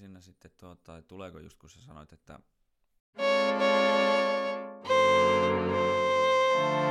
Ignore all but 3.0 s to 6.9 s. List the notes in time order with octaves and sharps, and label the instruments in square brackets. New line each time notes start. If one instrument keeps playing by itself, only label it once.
[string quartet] G#3 C4 F4 A4 D5 [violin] C#5
[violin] C#5
[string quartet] F#2 D3 F#3 A#3 [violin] C5
[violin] C5
[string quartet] D3 F3 A3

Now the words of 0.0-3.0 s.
sinne sitten, tuota, tuleeko just kun sä sanoit, että